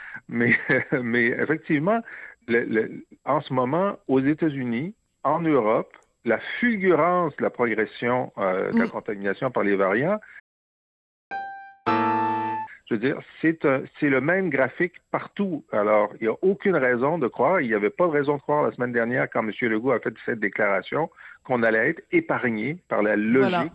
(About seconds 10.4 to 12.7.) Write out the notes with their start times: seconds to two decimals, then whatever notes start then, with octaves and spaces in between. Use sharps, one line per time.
11.31 G5
11.87 A2 A#3 A5 E6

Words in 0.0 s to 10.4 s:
Mais, mais effectivement, le- le- en ce moment, aux États-Unis, en Europe, la fulgurance de la progression euh, de la contamination par les variants,